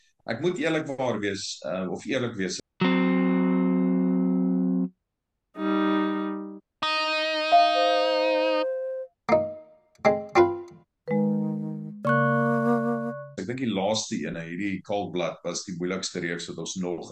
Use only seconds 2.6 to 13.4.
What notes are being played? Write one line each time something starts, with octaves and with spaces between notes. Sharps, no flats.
F#3 C4
G3 D#4
D#4
F5
C5
A#3 D#4
G#3 C4
C4 F4 B4
D#3 G#3 B4
C#3 A#3 D5 C#6 F#6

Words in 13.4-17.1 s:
Ek dink die laaste ene, hierdie Cold Blood, was die moeilikste reeks wat ons nog